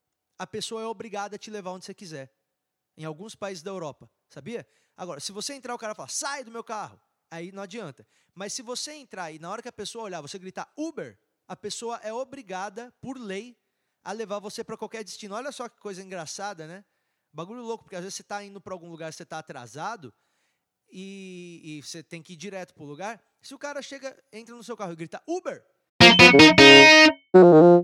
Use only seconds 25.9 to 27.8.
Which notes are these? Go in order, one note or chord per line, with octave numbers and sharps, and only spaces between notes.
F3 A#3
F3 B3
C#3
D#3 D#4
C#3 D#4
F#3
F3
D#3
F3